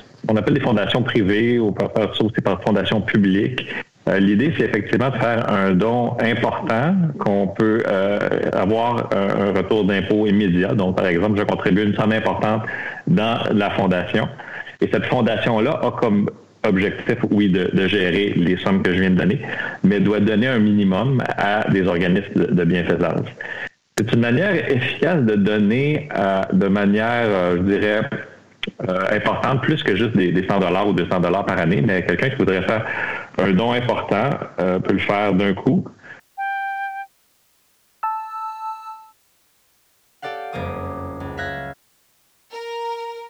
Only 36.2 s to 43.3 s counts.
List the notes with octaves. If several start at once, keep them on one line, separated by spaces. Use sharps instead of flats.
G5
A5 E6
G4 A4 D5 F5 F#5
F#1 F2 G3 A#3 D6 D#6
C#2
E5 F5 F6 F#6 G#6 A#6
A#4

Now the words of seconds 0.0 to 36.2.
on appelle des fondations privées ou par, aussi par fondations publiques euh, l'idée, c'est effectivement de faire un don important qu'on peut euh, avoir un, retour d'impôt immédiat. Donc, par exemple, je contribue une somme importante dans la fondation. Et cette fondation-là a comme objectif, oui, de, gérer les sommes que je viens de donner, mais doit donner un minimum à des organismes de, bienfaisance. C'est une manière efficace de donner euh, de manière, je dirais, importante, plus que juste des, des 100 dollars ou 200 dollars par année, mais quelqu'un qui voudrait faire un don important euh, peut le faire d'un coup.